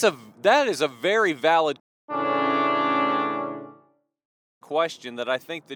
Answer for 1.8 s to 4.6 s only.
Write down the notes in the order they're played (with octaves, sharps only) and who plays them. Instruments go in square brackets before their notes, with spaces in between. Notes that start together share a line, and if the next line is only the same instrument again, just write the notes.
[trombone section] A1 A2 C#3 C#4 D4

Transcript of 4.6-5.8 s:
question that I think the